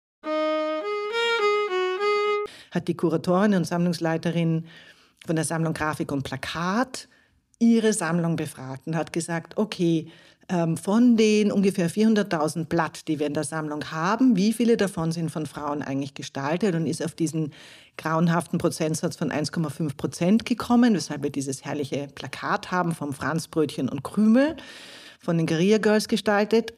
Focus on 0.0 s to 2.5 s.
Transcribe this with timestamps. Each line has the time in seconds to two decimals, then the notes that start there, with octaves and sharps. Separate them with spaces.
0.25 D#4
0.83 G#4
1.12 A#4
1.41 G#4
1.69 F#4
1.99 G#4